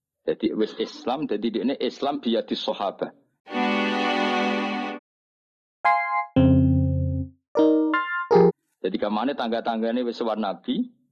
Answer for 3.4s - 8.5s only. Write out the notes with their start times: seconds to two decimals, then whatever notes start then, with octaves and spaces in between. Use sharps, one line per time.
3.51 G#3 B3 D4 F#4 G4
5.85 F5 G#5 C6 C7
6.36 F2 C#3 C4
7.55 D#4 A#4 D5
7.93 C6 F6 A6
8.31 F3 G4 G#4 A#4